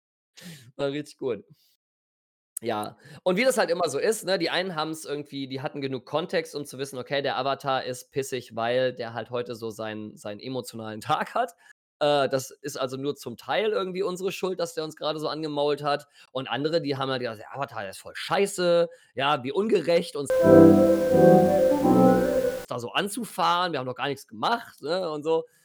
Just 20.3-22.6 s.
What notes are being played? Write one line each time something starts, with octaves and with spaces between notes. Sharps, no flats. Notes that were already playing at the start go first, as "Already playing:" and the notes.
Already playing: C5
G2 E3 B3 E4
C5
C5
C5
F#2 E3 G3 B3 F#4 C5
D5
C5
D4
B1 B2 F#3 C4 E4
A4
B4
C5
D5
C5
B4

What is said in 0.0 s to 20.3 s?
War richtig gut. Ja, und wie das halt immer so ist, ne, die einen haben es irgendwie, die hatten genug Kontext, um zu wissen, okay, der Avatar ist pissig, weil der halt heute so seinen, seinen emotionalen Tag hat. Äh, das ist also nur zum Teil irgendwie unsere Schuld, dass der uns gerade so angemault hat. Und andere, die haben halt gesagt, der Avatar ist voll scheiße, ja, wie ungerecht, uns